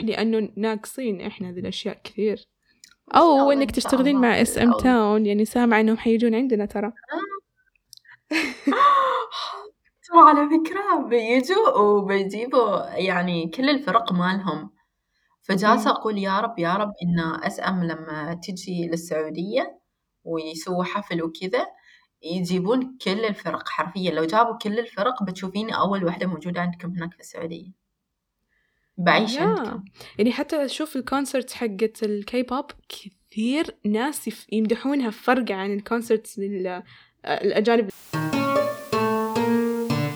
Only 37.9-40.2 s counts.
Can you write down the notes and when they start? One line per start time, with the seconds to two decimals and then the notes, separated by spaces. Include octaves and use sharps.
38.13 D#3
38.33 C#4
38.56 D5
38.92 A3
39.36 A#3
39.90 D3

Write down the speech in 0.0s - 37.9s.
لأنه ناقصين إحنا ذي الأشياء كثير. أو إنك تشتغلين مع SM Town يعني سامعة إنهم حيجون عندنا ترى. وعلى فكرة بيجوا وبيجيبوا يعني كل الفرق مالهم. فجالسة. أقول يا رب يا رب إن SM لما تجي للسعودية ويسووا حفل وكذا يجيبون كل الفرق حرفيا. لو جابوا كل الفرق بتشوفيني أول واحدة موجودة عندكم هناك في السعودية. بعيش عندكم. يعني حتى أشوف ال concert حقت الكي بوب كثير ناس يف- يمدحونها فرق عن ال concerts لل- الأجانب